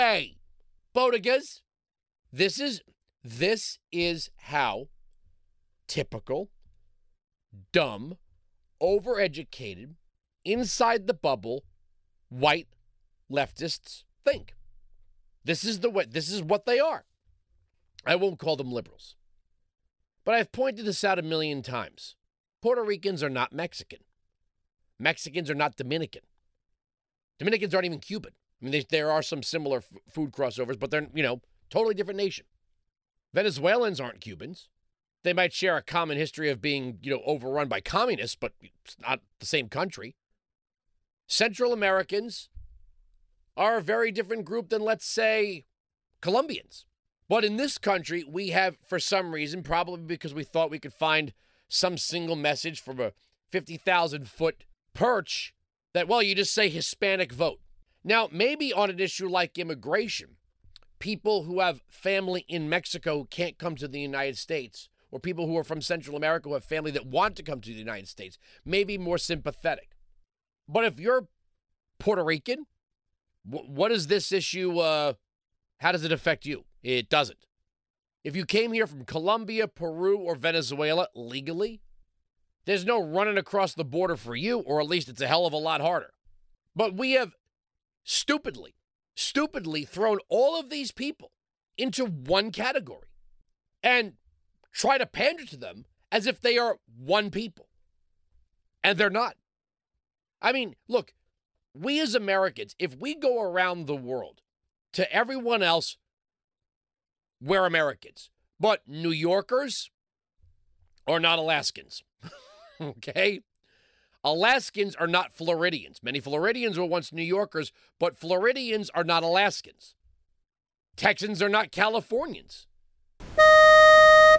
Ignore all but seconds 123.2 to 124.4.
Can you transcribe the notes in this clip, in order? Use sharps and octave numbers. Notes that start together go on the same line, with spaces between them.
D#5